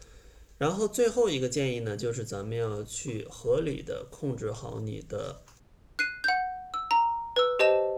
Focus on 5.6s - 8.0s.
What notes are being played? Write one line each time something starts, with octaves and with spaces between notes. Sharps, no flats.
F#6 C7 D#7
F#5 G6
E6
A#5
B4 E6
G4 C5 D#5 A5 E7